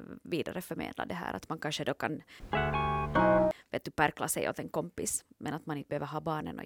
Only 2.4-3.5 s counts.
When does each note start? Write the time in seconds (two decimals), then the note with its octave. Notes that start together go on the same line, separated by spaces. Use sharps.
2.53 D2 G#4 E5 F#5
2.73 G4 G#5 C#6
3.15 B1 D#4 E4 C5 G#5 C#6 F#6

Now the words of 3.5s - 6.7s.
vet du, perkla sig åt en kompis men att man inte behöver ha barnen att